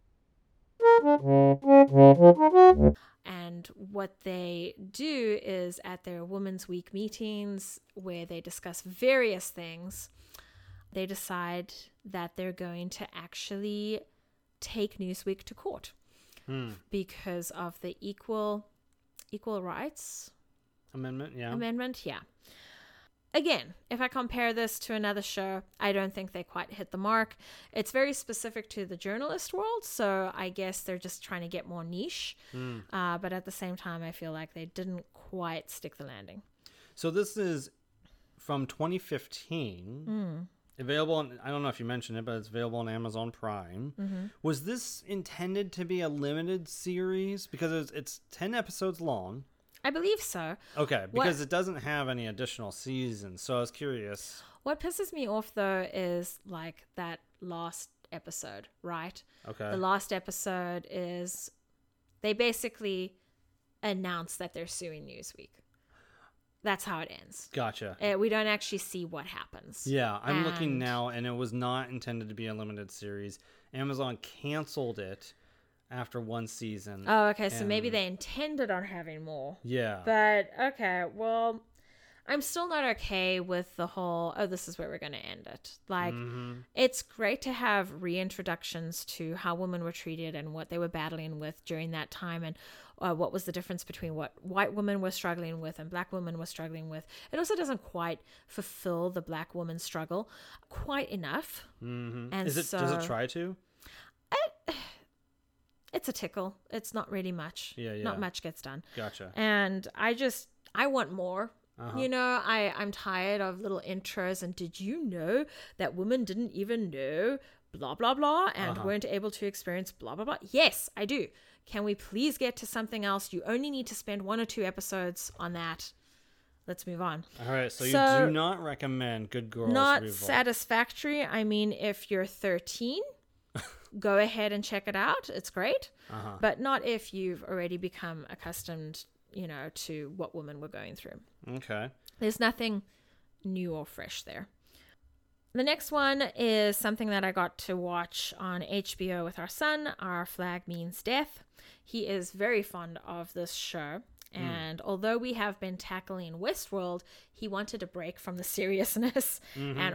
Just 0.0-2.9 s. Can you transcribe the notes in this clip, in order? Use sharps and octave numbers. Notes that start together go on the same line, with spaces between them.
A#4
D4
C#3
C#4
C#3
F3
D#4
F#4
D2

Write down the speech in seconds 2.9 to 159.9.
And what they do is at their women's week meetings where they discuss various things they decide that they're going to actually take newsweek to court because of the equal equal rights Amendment, yeah. amendment yeah again if i compare this to another show i don't think they quite hit the mark it's very specific to the journalist world so i guess they're just trying to get more niche uh, but at the same time i feel like they didn't quite stick the landing So this is from 2015. Hmm. Available on, I don't know if you mentioned it, but it's available on Amazon Prime. Mm-hmm. Was this intended to be a limited series? Because it's, it's 10 episodes long. i believe so Okay, What- because it doesn't have any additional seasons. So I was curious. what pisses me off though is like that last episode right Okay. the last episode is they basically announce that they're suing newsweek that's how it ends Gotcha. Uh, we don't actually see what happens. Yeah, I'm looking now, and it was not intended to be a limited series. Amazon canceled it after one season. Oh, okay. So maybe they intended on having more. yeah. But okay, well, I'm still not okay with the whole, oh, this is where we're going to end it. Like, Mm-hmm. it's great to have reintroductions to how women were treated and what they were battling with during that time and uh, what was the difference between what white women were struggling with and black women were struggling with. It also doesn't quite fulfill the black woman struggle quite enough. Mm-hmm. And Is it? so does it try to? it's a tickle. It's not really much. Yeah, yeah. Not much gets done. Gotcha. and i just i want more Uh-huh. you know i i'm tired of little intros and did you know that women didn't even know blah blah blah and Uh-huh. weren't able to experience blah blah blah yes i do can we please get to something else you only need to spend one or two episodes on that let's move on All right. So, So- you do not recommend Good Girls not Revolt. satisfactory i mean if you're 13 go ahead and check it out it's great Uh-huh. but not if you've already become accustomed you know to what women were going through Okay. there's nothing new or fresh there. The next one is something that I got to watch on HBO with our son. Our Flag Means Death. He is very fond of this show. And although we have been tackling Westworld, he wanted a break from the seriousness and